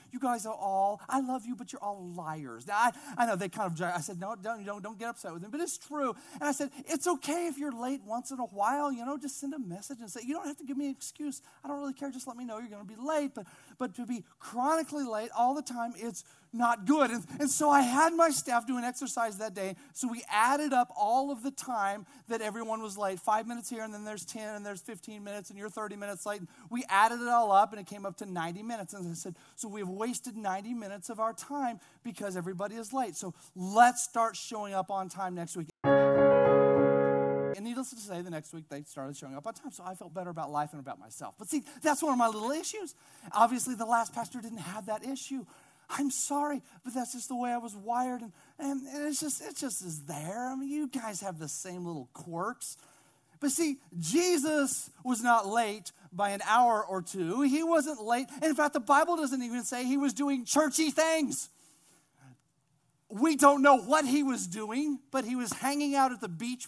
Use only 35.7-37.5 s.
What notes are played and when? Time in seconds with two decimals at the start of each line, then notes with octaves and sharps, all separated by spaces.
35.84 C#3 G#3 C#4 C#5
36.15 C#3 G#3 C#4 C#5
36.31 B4
36.45 C#3 G#3 C#4 G#4
36.76 C#3 G#3 C#4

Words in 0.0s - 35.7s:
You guys are all i love you but you're all liars. Now i, I know they kind of i said no don't, don't, don't get upset with me but it's true. And i said it's okay if you're late once in a while you know just send a message and say you don't have to give me an excuse. I don't really care. Just let me know you're going to be late. But but to be chronically late all the time it's not good. And, and so I had my staff do an exercise that day. So we added up all of the time that everyone was late five minutes here, and then there's 10, and there's 15 minutes, and you're 30 minutes late. We added it all up, and it came up to 90 minutes. And I said, So we have wasted 90 minutes of our time because everybody is late. So let's start showing up on time next week.